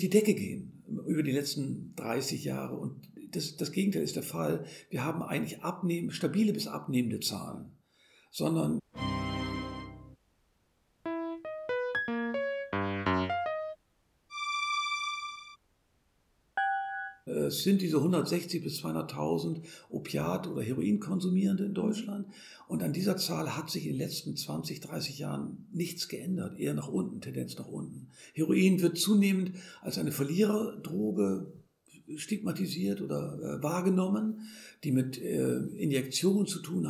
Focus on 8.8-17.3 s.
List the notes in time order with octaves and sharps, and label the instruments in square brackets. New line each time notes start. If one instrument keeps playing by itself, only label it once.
[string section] C2 G2 C3 D#3 C4 C6
[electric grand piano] E4
D#5
B4
G#6
A#3
C#5
G2
F#2
F5
D#5
[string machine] D6
[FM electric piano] G5 F#6 G#6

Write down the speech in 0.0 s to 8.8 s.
die Decke gehen über die letzten 30 Jahre. Und das, das Gegenteil ist der Fall. Wir haben eigentlich abnehm, stabile bis abnehmende Zahlen sondern